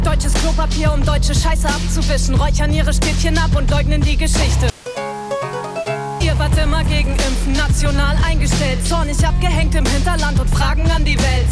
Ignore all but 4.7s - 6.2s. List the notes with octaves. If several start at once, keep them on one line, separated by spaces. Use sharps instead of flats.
B4
C#3 G#3 C#5
C#5
C#3 F#3 D#5
B4
D#5
E5
C#3 G#3 E5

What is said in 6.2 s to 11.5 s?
Ihr wart immer gegen Impfen, national eingestellt. Zornig abgehängt im Hinterland und Fragen an die Welt.